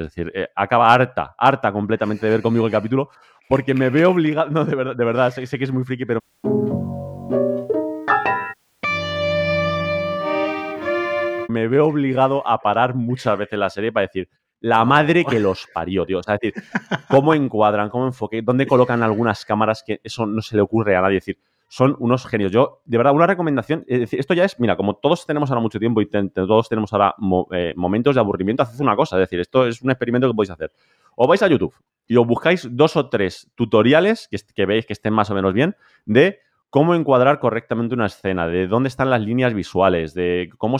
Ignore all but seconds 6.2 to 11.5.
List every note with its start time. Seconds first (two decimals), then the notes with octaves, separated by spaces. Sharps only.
6.44 A2 C3 G#3
6.70 F#1
7.30 B2 G4 C#5 D5
7.69 D#4 A4
8.08 G5 G#5 E6 F6 G#6 A6
8.26 G5 B5 A#6 E7
8.84 F#2 E3 D5
10.22 D#4 G4
10.79 F4 D5